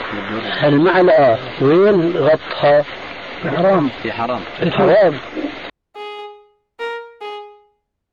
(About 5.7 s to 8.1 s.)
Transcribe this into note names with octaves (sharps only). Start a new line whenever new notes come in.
G#4
A#4
G#4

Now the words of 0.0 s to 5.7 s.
المعلقة وين غطها؟ حرام في حرام. حرام.